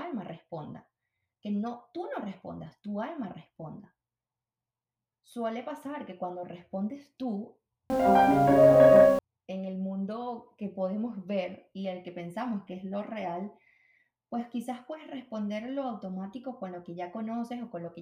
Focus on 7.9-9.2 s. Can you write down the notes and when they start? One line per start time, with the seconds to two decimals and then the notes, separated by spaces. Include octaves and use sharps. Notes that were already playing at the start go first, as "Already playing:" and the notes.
Already playing: C4
7.99 F5
8.05 G3
8.15 G5
8.26 C#3 F5
8.47 C#3 C#5
8.55 D#5
8.64 C#5
8.69 C4 D#5
8.80 C#5
8.87 G3 D#5
8.96 C#5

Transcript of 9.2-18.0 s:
en el mundo que podemos ver y el que pensamos que es lo real, pues quizás puedes responder lo automático con lo que ya conoces o con lo que